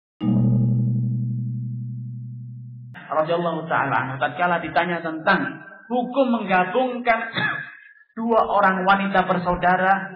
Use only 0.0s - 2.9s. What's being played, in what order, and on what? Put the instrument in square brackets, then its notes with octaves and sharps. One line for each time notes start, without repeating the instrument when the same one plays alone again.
[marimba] B2 G3 G#3 A#3 D#4